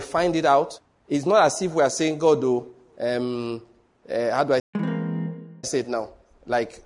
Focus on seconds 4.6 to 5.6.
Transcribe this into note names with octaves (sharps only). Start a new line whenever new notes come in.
E3 G#3 A#3 C4